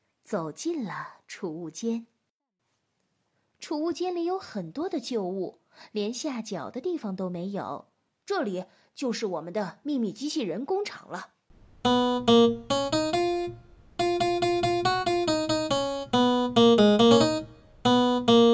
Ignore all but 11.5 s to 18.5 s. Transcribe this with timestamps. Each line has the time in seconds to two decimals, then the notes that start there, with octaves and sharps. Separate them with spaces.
11.85 B3
12.28 A#3
12.70 C#4
12.93 D#4
13.13 F4
14.00 F4
14.21 F4
14.42 F4
14.63 F4
14.85 F#4
15.07 F4
15.28 D#4
15.49 D#4
15.71 C#4
16.14 B3
16.57 A#3
16.78 G#3
16.99 A#3
17.11 C#4
17.21 D#4
17.85 B3
18.28 A#3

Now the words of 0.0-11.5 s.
走进了储物间。储物间里有很多的旧物，连下脚的地方都没有。这里就是我们的秘密机器人工厂了。